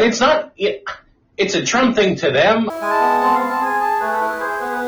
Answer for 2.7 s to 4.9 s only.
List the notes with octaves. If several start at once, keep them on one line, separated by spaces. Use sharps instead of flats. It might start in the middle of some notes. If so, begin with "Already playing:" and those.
Already playing: E4
G#3 G#5
A5
B3
C4 A5
C4 F5
A5
G#4 G#5
G#4 A5
A3 B4
A4
E4 B4
G#4 C5
B3 B4
B4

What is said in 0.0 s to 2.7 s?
it's not it, it's a Trump thing to them.